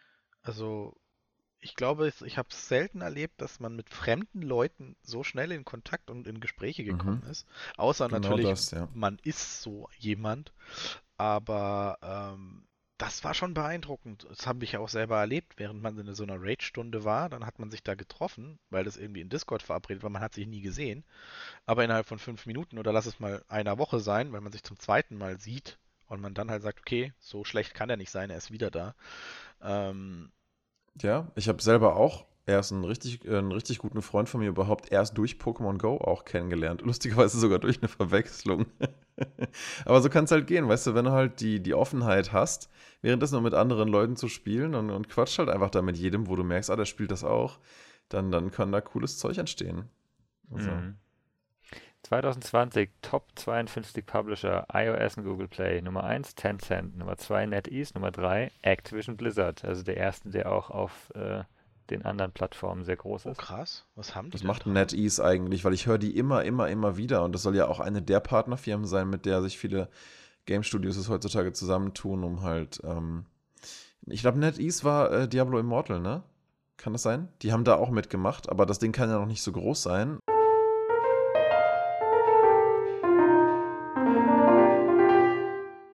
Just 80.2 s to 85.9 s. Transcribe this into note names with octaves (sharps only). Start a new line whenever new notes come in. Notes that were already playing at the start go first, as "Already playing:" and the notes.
A4
A#4
C5
D#5
F5
A4
A#4
A4
G4
F4
D#4
C4
A#3
A#3
D4
D4
F4
G4
F4
G4
G4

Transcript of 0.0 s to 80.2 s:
Also ich glaube, ich habe es selten erlebt, dass man mit fremden Leuten so schnell in Kontakt und in Gespräche Mhm. gekommen ist. Außer Genau natürlich, das, ja. man ist so jemand. Aber ähm, das war schon beeindruckend. Das habe ich ja auch selber erlebt, während man in so einer Raid-Stunde war. Dann hat man sich da getroffen, weil das irgendwie in Discord verabredet war. Man hat sich nie gesehen. Aber innerhalb von fünf Minuten oder lass es mal einer Woche sein, weil man sich zum zweiten Mal sieht und man dann halt sagt, okay, so schlecht kann er nicht sein, er ist wieder da. Ähm, Ja, ich habe selber auch erst einen richtig, äh, einen richtig guten Freund von mir überhaupt erst durch Pokémon Go auch kennengelernt. Lustigerweise sogar durch eine Verwechslung. Aber so kann es halt gehen, weißt du, wenn du halt die, die Offenheit hast, währenddessen nur mit anderen Leuten zu spielen und, und quatscht halt einfach da mit jedem, wo du merkst, ah, der spielt das auch, dann, dann kann da cooles Zeug entstehen. Also, Mhm. 2020 Top 52 Publisher iOS und Google Play. Nummer 1 Tencent, Nummer 2 NetEase, Nummer 3 Activision Blizzard. Also der erste, der auch auf äh, den anderen Plattformen sehr groß oh ist. krass, was haben die Was macht? NetEase eigentlich? Weil ich höre die immer, immer, immer wieder. Und das soll ja auch eine der Partnerfirmen sein, mit der sich viele Game Studios es heutzutage zusammentun, um halt. Ähm, ich glaube, NetEase war äh, Diablo Immortal, ne? Kann das sein? Die haben da auch mitgemacht, aber das Ding kann ja noch nicht so groß sein.